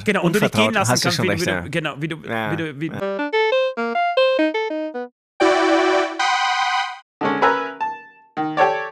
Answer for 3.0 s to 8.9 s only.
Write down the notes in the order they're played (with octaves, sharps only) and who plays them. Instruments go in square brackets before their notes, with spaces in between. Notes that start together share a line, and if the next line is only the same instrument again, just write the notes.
[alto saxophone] G3
D4
A4
C5
A#3
F5
C5
D#4
A4
D#4
B3
[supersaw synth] E4 F#4 D5 G5
F#5 G5 B5 C6 D#6
[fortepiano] D3 G#3 C#4
C#4 A#4 B4 E5 G#5 A#5
A5
D#3
G4 A4 C#5 D5